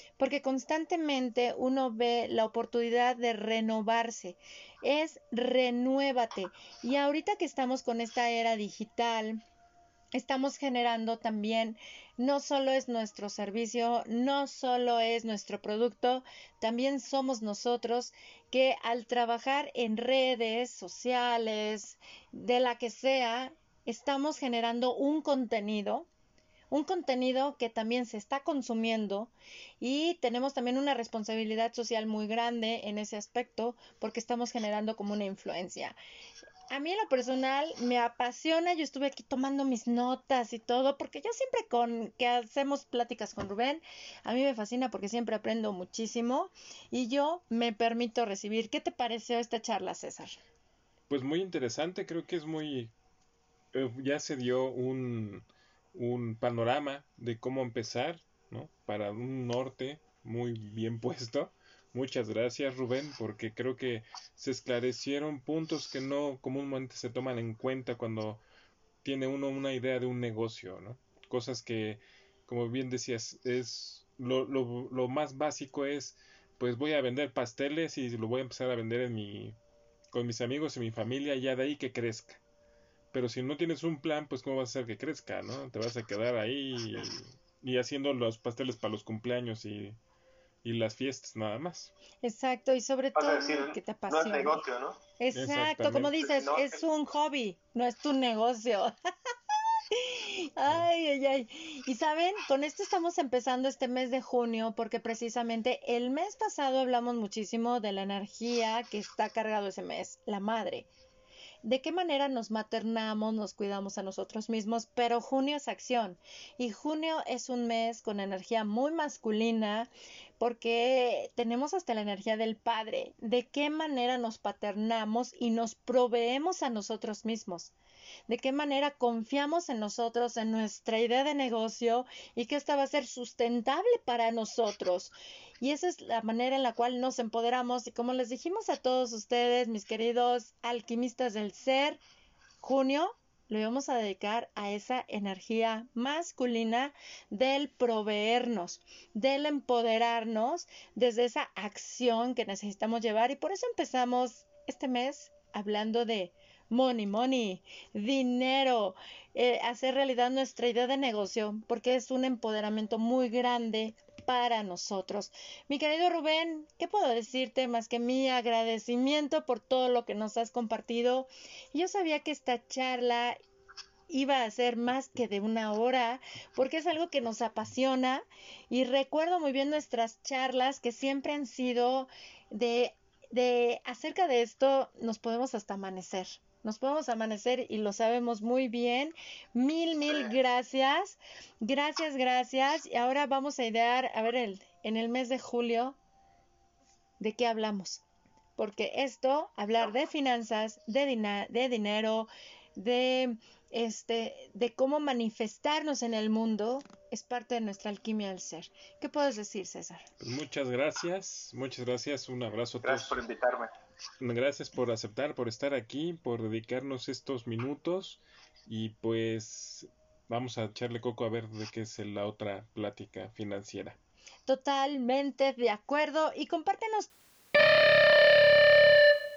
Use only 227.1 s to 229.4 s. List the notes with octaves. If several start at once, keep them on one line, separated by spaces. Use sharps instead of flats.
D5 D#5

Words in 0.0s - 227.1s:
Porque constantemente uno ve la oportunidad de renovarse. Es renuévate. Y ahorita que estamos con esta era digital, estamos generando también, no solo es nuestro servicio, no solo es nuestro producto, también somos nosotros que al trabajar en redes sociales, de la que sea, estamos generando un contenido un contenido que también se está consumiendo y tenemos también una responsabilidad social muy grande en ese aspecto porque estamos generando como una influencia. A mí en lo personal me apasiona, yo estuve aquí tomando mis notas y todo, porque yo siempre con que hacemos pláticas con Rubén, a mí me fascina porque siempre aprendo muchísimo y yo me permito recibir. ¿Qué te pareció esta charla, César? Pues muy interesante, creo que es muy... Eh, ya se dio un, un panorama de cómo empezar, ¿no? Para un norte muy bien puesto. Muchas gracias Rubén, porque creo que se esclarecieron puntos que no comúnmente se toman en cuenta cuando tiene uno una idea de un negocio, ¿no? Cosas que, como bien decías, es lo, lo, lo más básico es, pues voy a vender pasteles y lo voy a empezar a vender en mi, con mis amigos y mi familia, ya de ahí que crezca. Pero si no tienes un plan, pues cómo vas a hacer que crezca, ¿no? Te vas a quedar ahí y, haciendo los pasteles para los cumpleaños y, las fiestas nada más. Exacto, y sobre todo que te apasiona. No es negocio, ¿no? Exacto, como dices, es un hobby, no es tu negocio. Ay, ay, ay. Y saben, con esto estamos empezando este mes de junio porque precisamente el mes pasado hablamos muchísimo de la energía que está cargado ese mes, la madre de qué manera nos maternamos, nos cuidamos a nosotros mismos, pero junio es acción. Y junio es un mes con energía muy masculina porque tenemos hasta la energía del padre, de qué manera nos paternamos y nos proveemos a nosotros mismos de qué manera confiamos en nosotros, en nuestra idea de negocio y que esta va a ser sustentable para nosotros. Y esa es la manera en la cual nos empoderamos y como les dijimos a todos ustedes, mis queridos alquimistas del ser, junio lo íbamos a dedicar a esa energía masculina del proveernos, del empoderarnos desde esa acción que necesitamos llevar y por eso empezamos este mes hablando de money, money, dinero, eh, hacer realidad nuestra idea de negocio, porque es un empoderamiento muy grande para nosotros. Mi querido Rubén, ¿qué puedo decirte más que mi agradecimiento por todo lo que nos has compartido? Yo sabía que esta charla iba a ser más que de una hora, porque es algo que nos apasiona y recuerdo muy bien nuestras charlas que siempre han sido de, de acerca de esto nos podemos hasta amanecer. Nos podemos amanecer y lo sabemos muy bien. Mil, mil gracias. Gracias, gracias. Y ahora vamos a idear, a ver, el, en el mes de julio, ¿de qué hablamos? Porque esto, hablar de finanzas, de, de dinero, de este, de cómo manifestarnos en el mundo es parte de nuestra alquimia del ser. ¿Qué puedes decir, César? Pues muchas gracias, muchas gracias, un abrazo a todos. Gracias por invitarme. Gracias por aceptar, por estar aquí, por dedicarnos estos minutos y pues vamos a echarle coco a ver de qué es la otra plática financiera. Totalmente de acuerdo. Y compártenos